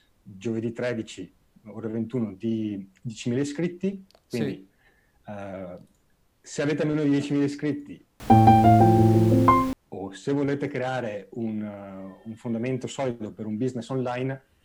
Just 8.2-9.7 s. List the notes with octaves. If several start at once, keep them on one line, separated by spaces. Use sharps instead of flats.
A2 G5
A2 G5
A2 F5
F3 G5
A2
F3
C4
C6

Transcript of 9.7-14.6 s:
o se volete creare un, uh, un, fondamento solido per un business online,